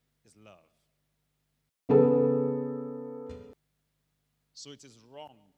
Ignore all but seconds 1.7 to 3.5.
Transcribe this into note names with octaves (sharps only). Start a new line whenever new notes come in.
C#3 B3 G#4 A4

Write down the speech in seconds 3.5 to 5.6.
So it is wrong